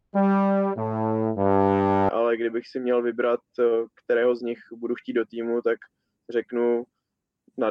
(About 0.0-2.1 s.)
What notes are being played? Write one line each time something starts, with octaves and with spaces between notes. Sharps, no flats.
G3
A2
G2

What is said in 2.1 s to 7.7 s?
ale kdybych si měl vybrat, eh, kterého z nich budu chtít do týmu, tak řeknu na